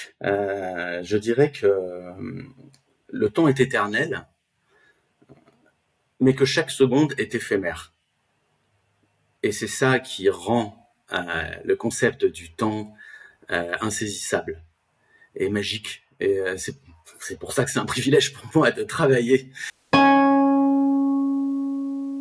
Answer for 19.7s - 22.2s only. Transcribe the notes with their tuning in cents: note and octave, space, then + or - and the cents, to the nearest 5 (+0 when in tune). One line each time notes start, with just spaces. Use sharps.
C#4 -10 G#5 +0